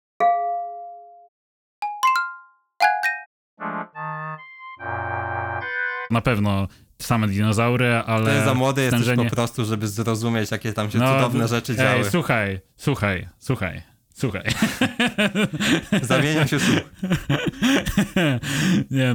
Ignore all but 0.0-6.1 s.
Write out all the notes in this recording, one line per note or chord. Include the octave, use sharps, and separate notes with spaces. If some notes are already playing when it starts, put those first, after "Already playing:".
G#4 F5
G#5
C6 C7 E7
F6
F5 F#5 G#5 F#6 G#6
G6 A#6 D#7
F3 G#3 A3 D4
D#3 A5
C6
F#2 A#2 G5
B4 F#5 C6 G6 A6